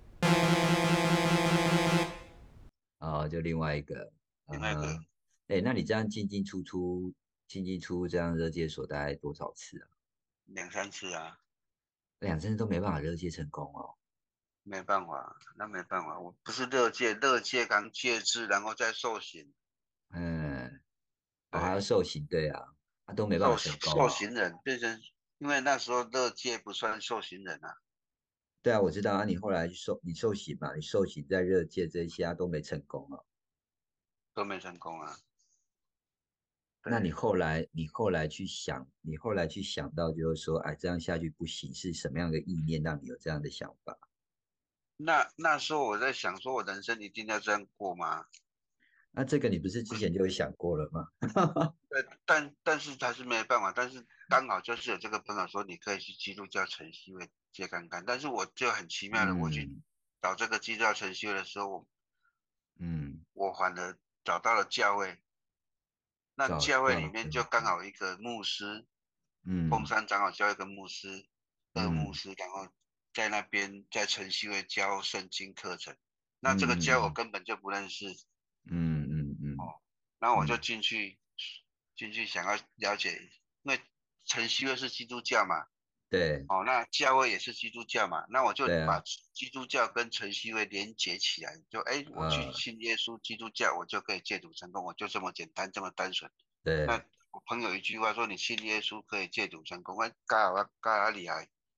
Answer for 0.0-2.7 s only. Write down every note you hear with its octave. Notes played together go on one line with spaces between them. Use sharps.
E3 F3